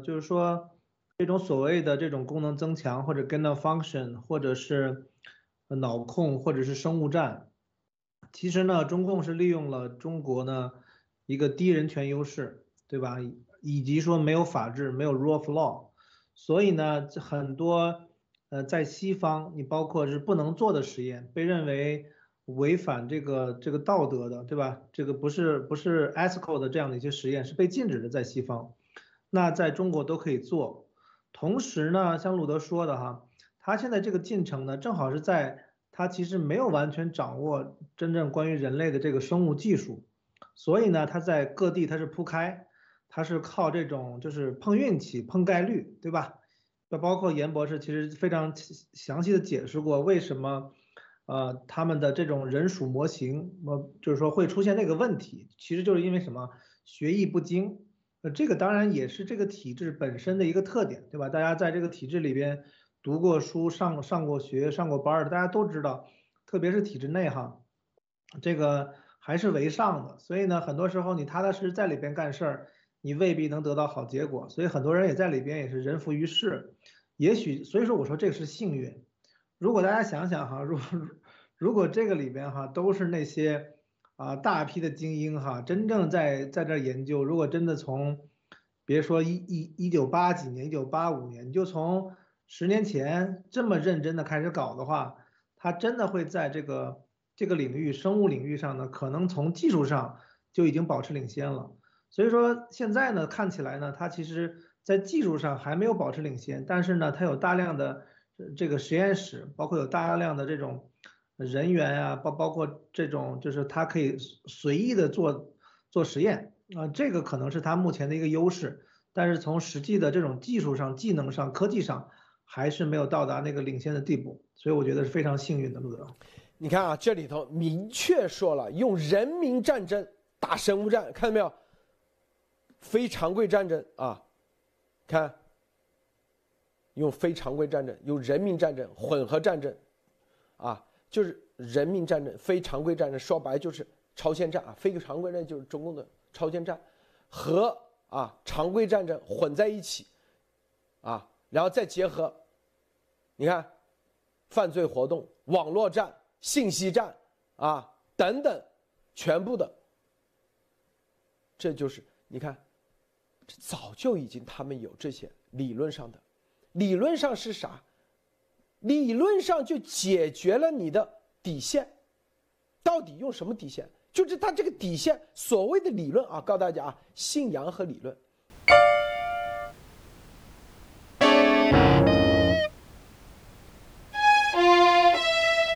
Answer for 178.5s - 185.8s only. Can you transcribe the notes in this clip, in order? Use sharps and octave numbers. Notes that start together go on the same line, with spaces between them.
D5 F5 C#7
C4 D4 G#4 C#5 D5 E5 A5
A#1 F2 G#2 C#3 C#4 E4 A#4 F#5
D#5
G#5
F4
E5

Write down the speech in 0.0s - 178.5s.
就是说。这种所谓的这种功能增强，或者 gana function，或者是 脑控，或者是生物战，其实呢，中共是利用了中国呢一个低人权优势，对吧？以及说没有法治，没有 rule of law，所以呢，很多呃在西方，你包括是不能做的实验，被认为违反这个这个道德的，对吧？这个不是不是 ethical 的这样的一些实验是被禁止的，在西方，那在中国都可以做。同时呢，像鲁德说的哈，他现在这个进程呢，正好是在。他其实没有完全掌握真正关于人类的这个生物技术，所以呢，他在各地他是铺开，他是靠这种就是碰运气、碰概率，对吧？那包括严博士其实非常详细的解释过为什么，呃，他们的这种人属模型，呃就是说会出现那个问题，其实就是因为什么学艺不精，呃，这个当然也是这个体制本身的一个特点，对吧？大家在这个体制里边。读过书、上上过学、上过班儿的，大家都知道，特别是体制内哈，这个还是为上的。所以呢，很多时候你踏踏实实在里边干事儿，你未必能得到好结果。所以很多人也在里边也是人浮于事。也许，所以说我说这个是幸运。如果大家想想哈，如如果这个里边哈都是那些啊大批的精英哈，真正在在这研究，如果真的从别说一一一九八几年、一九八五年，你就从。十年前这么认真的开始搞的话，他真的会在这个这个领域生物领域上呢，可能从技术上就已经保持领先了。所以说现在呢，看起来呢，它其实在技术上还没有保持领先，但是呢，它有大量的这个实验室，包括有大量的这种人员啊，包包括这种就是它可以随意的做做实验啊，这个可能是它目前的一个优势。但是从实际的这种技术上、技能上、科技上。还是没有到达那个领先的地步，所以我觉得是非常幸运的，路德。你看啊，这里头明确说了，用人民战争打生物战，看到没有？非常规战争啊，看，用非常规战争，用人民战争、混合战争，啊，就是人民战争、非常规战争，说白就是超限战啊，非常规战就是中共的超限战，和啊常规战争混在一起，啊。然后再结合，你看，犯罪活动、网络战、信息战啊等等，全部的，这就是你看，早就已经他们有这些理论上的，理论上是啥？理论上就解决了你的底线，到底用什么底线？就是他这个底线，所谓的理论啊，告诉大家啊，信仰和理论，